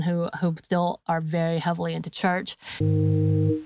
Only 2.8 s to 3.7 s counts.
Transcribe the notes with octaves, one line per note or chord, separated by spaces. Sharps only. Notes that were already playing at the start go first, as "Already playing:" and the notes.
Already playing: G#2 D#3